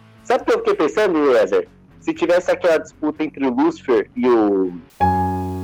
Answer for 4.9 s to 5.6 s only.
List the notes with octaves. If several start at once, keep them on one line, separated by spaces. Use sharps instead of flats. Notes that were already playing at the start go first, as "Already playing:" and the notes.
F#2 G#5